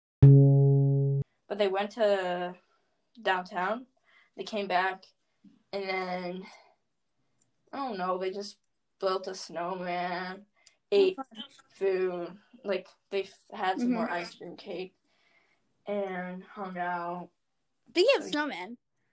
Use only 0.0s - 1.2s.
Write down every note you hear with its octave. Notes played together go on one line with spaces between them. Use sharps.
C#3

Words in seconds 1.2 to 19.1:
But they went to downtown. They came back, and then I don't know. They just built a snowman, ate food. Like they had some Mhm. more ice cream cake, and hung out. Speaking of snowman,